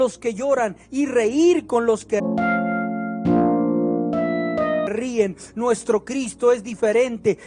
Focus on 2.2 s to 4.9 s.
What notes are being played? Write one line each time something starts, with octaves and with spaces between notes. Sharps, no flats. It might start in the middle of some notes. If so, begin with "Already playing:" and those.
Already playing: F3 A3 C#4
F5
F3 A#3 D4 F4
E5
D#5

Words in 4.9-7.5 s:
ríen. Nuestro Cristo es diferente.